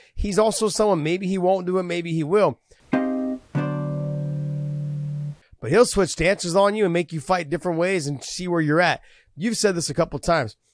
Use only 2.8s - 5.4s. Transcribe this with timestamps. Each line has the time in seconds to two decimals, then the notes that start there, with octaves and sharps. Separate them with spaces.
2.93 C4 D#4 G4 G#4 D#5 F5
3.55 D3 F#3 B3 D4 C5 D5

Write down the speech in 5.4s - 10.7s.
but he'll switch stances on you and make you fight different ways and see where you're at. You've said this a couple times.